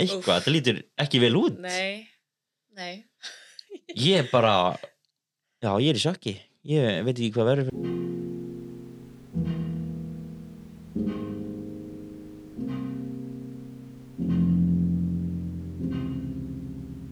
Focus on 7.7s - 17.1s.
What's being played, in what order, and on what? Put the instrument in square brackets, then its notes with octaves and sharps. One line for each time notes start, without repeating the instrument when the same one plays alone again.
[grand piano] C3 F3 A#3 F4 G#4
E1 E2 E3 A#3
G#1 G#2 G3 A#3
C3 G3 A#3
F1 F2 C3 E3 A#3
C#2 C3 E3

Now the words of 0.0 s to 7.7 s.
eitthvað, þetta lítur ekki vel út. Nei, nei, ég er bara já, ég er í sjokki. Ég veit ekki hvað verður